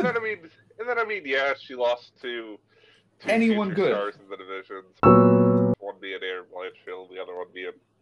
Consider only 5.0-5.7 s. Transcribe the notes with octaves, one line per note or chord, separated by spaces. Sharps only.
A#2 F#3 B3 C#6 E6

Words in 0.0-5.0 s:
and then I mean, and then I mean, yeah, she lost to two Anyone good? stars in the divisions.